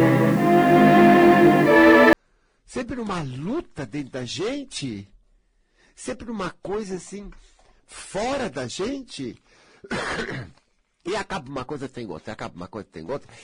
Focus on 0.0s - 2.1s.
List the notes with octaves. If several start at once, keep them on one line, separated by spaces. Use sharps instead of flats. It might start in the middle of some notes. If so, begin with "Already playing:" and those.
Already playing: C3 E3 G#3 C#4
D#3 G#3 C4 F4
B3 E4 A4 D5